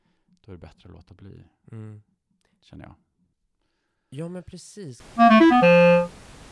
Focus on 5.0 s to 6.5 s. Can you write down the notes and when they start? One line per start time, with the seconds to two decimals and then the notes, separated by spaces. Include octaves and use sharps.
5.19 A#3
5.29 A3
5.40 E4
5.51 B3
5.62 F3